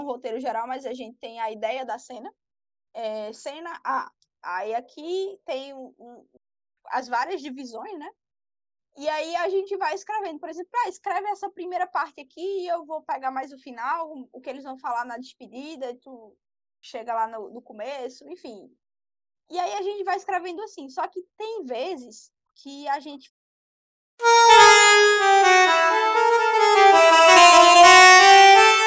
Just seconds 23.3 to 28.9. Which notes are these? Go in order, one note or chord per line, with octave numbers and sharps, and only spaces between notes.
A#4
A4
G#4
G4
F#4
E4
A4
A#4
A#4
A4
A4
G#4
G4
E4
E4
F#4
F4
E4
F4
F4
F#4
G4
A4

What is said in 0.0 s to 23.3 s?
um roteiro geral, mas a gente tem a ideia da cena. É, cena A, Aí aqui tem um, um, as várias divisões, né? E aí a gente vai escrevendo, por exemplo, ah, escreve essa primeira parte aqui, eu vou pegar mais o final, o que eles vão falar na despedida, tu chega lá no, no começo, enfim. E aí a gente vai escrevendo assim, só que tem vezes que a gente